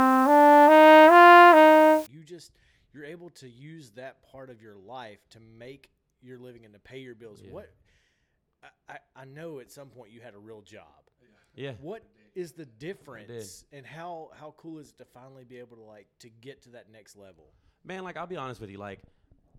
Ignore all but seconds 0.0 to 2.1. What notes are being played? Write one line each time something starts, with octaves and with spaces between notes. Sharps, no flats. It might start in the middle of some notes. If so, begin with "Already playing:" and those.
Already playing: C4
D4
D#4
F4
D#4